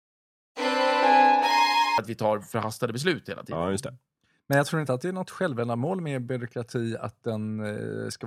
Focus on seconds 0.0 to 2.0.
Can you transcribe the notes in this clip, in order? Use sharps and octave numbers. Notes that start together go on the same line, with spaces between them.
C4 D4 B4
G#5
G#5 A#5 C6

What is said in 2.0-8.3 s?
att vi tar förhastade beslut hela tiden. ja, just det. Men jag tror inte att det är något självändamål med byråkrati att den eh, ska